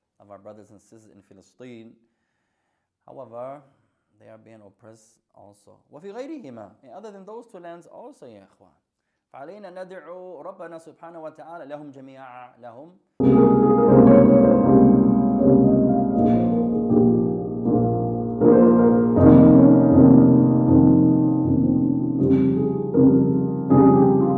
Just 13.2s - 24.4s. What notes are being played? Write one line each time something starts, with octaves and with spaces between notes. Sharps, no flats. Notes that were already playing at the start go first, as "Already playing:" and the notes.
Already playing: C#2 C3 G3 A#3 G#4
G#4
A#4
G#4
A#4
C#2 C3 G3 A#3 C5
C#5
C#5
C#5
C5
C#2 C3 G3 A#3
C#2 C3 G3 A#3 C#5
D#5
F5
A#1 A#2 F3 A#3 D#5
C5
A#4
G#4
A#1 A#2 F3 A#3 G4
A#1 A#2 F3 A#3
A#1 A#2 F3 A#3 A#4
C5
A#4
A#4
F1 F2 D#3 A#3 D#4
C#4
F1 F2 D#3 A#3
F1 F2 D#3 A#3
F1 F2 D#3 A#3 C#4
C4
C#4
F4
F2 C#3 G3 G4
G#4
F2 C#3 G3 A#4
F2 C#3 G3 G#4
G4
F4